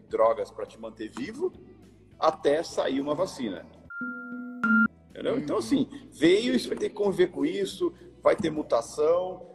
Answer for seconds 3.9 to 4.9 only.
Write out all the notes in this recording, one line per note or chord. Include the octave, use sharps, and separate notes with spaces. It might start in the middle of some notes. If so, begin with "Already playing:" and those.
Already playing: F6
B3
B3
A3 F6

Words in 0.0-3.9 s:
drogas para te manter vivo, até sair uma vacina.